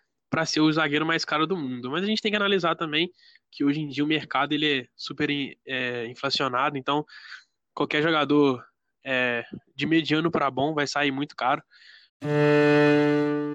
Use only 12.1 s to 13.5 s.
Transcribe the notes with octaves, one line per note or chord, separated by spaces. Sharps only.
D3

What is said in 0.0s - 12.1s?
para ser o zagueiro mais caro do mundo. Mas a gente tem que analisar também que hoje em dia o mercado ele é super é, inflacionado, então qualquer jogador é, de mediano para bom vai sair muito caro.